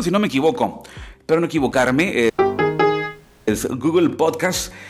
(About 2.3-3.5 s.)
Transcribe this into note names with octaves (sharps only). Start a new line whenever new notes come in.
G1 G4
D#3 G#4
D#3 G#4